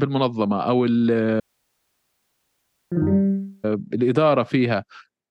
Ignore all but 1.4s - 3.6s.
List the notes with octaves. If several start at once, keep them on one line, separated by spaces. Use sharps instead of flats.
F3
D#3
F#2
G3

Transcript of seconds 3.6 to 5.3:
الإدارة فيها.